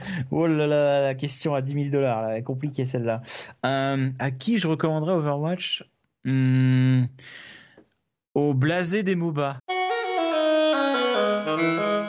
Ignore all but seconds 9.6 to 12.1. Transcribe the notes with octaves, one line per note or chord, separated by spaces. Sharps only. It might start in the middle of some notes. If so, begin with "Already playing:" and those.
F#4
A#4
F#4
E4
D#4
C#4
B3
G#3
D#3
E3
G#3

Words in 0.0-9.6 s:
Oh là là, la question à 10 000 dollars, compliquée celle-là. Euh, à qui je recommanderais Overwatch? Hmm, Au blasé des MOBA.